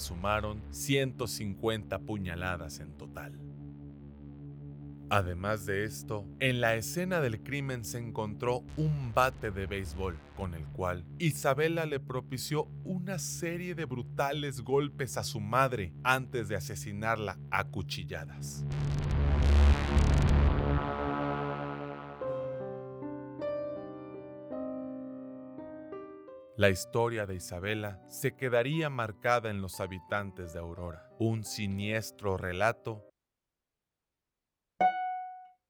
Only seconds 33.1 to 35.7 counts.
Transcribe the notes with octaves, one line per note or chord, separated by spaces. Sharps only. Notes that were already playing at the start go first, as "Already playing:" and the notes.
F#5